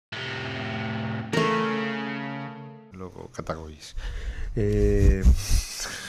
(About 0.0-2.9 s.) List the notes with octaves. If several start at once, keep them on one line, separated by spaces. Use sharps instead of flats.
A2 C3
C#3 A3 A#4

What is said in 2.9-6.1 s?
λόγω καταγωγής. Ε,